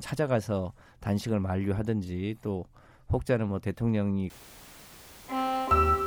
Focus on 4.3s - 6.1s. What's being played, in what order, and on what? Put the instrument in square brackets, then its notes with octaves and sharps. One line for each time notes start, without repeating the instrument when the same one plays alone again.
[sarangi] C4
[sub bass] D#2 [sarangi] G4 [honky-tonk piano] E6